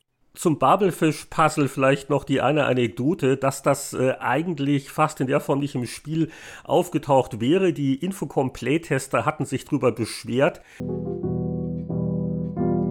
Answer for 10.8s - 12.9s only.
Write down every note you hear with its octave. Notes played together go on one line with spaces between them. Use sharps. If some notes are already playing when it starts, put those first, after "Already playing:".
Already playing: E2 B2 G3 B3
F#4 G#4
F4 G4
E2 B2 G3 B3 F#4
E2 B2 G3 B3
E2 B2 G3 B3 F4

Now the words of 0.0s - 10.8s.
zum Babelfisch-Puzzle vielleicht noch die eine Anekdote, dass das äh, eigentlich fast in der Form nicht im Spiel aufgetaucht wäre. Die Infocom-Playtester hatten sich darüber beschwert,